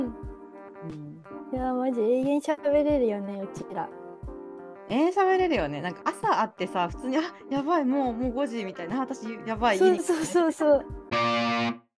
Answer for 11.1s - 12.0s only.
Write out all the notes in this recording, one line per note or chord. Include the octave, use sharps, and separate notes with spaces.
A#2 D5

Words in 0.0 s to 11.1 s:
うんいや、マジ永遠喋れるよね、うちら。えー、喋れるよね。なんか朝会ってさ、普通に、あやばい、もう、もう5時みたいな、あ私、やばい、そうそうそうそう。